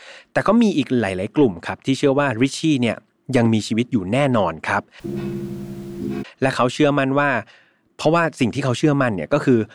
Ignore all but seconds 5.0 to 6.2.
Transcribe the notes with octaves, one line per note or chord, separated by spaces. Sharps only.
C#2 B2 G3
C#2 C3 E3 G#3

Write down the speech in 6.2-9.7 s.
และเขาเชื่อมั่นว่าเพราะว่าสิ่งที่เขาเชื่อมั่นเนี่ยก็คือ